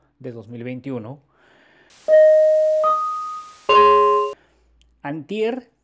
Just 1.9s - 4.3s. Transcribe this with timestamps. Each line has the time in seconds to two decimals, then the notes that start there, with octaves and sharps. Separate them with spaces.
2.08 D#5
2.84 D#6
3.69 G#4 C#5 C6 F7